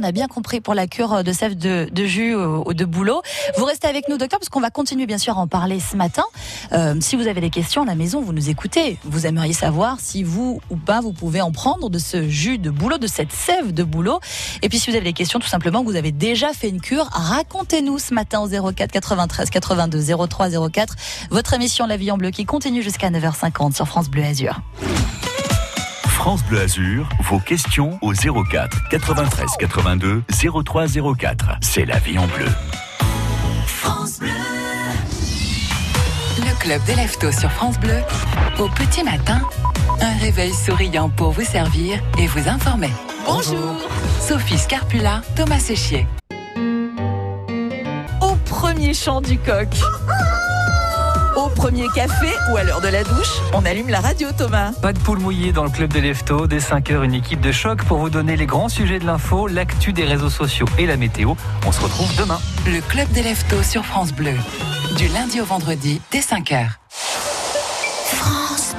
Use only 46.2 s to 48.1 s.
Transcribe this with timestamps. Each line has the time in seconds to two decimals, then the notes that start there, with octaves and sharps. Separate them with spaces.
46.30 G#4
46.56 A#3
46.97 G2
47.48 A#3
47.70 C4
47.85 D3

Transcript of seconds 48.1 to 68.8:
Au premier chant du coq. Premier café ou à l'heure de la douche, on allume la radio Thomas. Pas de poule mouillée dans le club des leftos. Dès 5h, une équipe de choc pour vous donner les grands sujets de l'info, l'actu des réseaux sociaux et la météo. On se retrouve demain. Le club des lève sur France Bleu. Du lundi au vendredi, dès 5h.